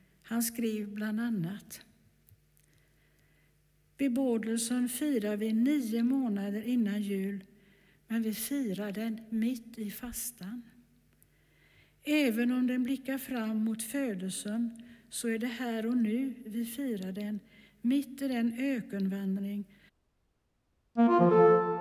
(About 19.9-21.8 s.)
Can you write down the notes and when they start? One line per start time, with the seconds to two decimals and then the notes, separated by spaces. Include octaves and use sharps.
20.98 A#3
21.09 F4
21.20 F3
21.31 A4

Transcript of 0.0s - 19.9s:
Han skrev bland annat Bebådelsen firar vi nio månader innan jul, men vi firar den mitt i fastan. Även om den blickar fram mot födelsen så är det här och nu vi firar den, mitt i den ökenvandring